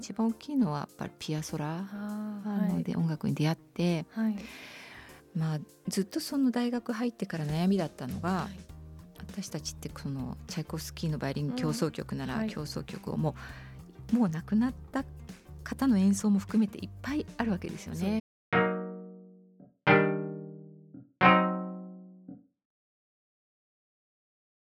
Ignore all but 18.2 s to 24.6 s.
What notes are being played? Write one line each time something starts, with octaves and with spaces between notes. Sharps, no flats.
F#3 A#3 D#4
D#3 G3 D4
F#3 C4 D#4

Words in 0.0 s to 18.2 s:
一番大きいのはやっぱりピアソラああので音楽に出会って、はい。まあ、ずっとその大学入ってから悩みだったのが、はい。私たちってそのチャイコフスキーのバイオリン協奏曲なら協奏曲をもう,、もうなくなった方の演奏も含めていっぱいあるわけですよね。